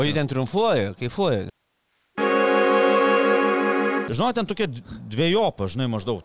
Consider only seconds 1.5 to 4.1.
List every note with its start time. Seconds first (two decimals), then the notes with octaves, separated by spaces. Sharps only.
2.18 G#3 C#4 F#4 A#4 C5 C#5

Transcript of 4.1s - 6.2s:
Žinau, ten tokie dviejopa, žinai, maždaug.